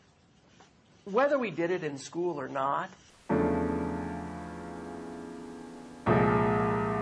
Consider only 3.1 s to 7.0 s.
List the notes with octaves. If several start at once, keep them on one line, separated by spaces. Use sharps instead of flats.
E2 C#3 F3 A3 D4
C2 A#2 F3 G#3